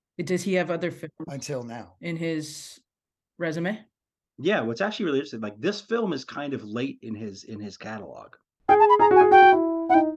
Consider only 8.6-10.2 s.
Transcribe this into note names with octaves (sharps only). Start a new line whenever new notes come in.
G#4 G5
A5
B5
G#4 A#5
F#4
G#5
G#4
F#4 G5
F#4
E4
E4 F#5
D#4 G5